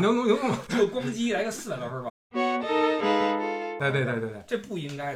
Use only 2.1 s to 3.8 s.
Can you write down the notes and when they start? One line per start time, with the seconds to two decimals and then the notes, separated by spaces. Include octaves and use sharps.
2.33 B3 F#4 C#5 F#5
2.63 D#4 A4 A#4 D#5 A5
3.01 G#3 D#4 G#4 A4 B4 F5
3.39 F4 A4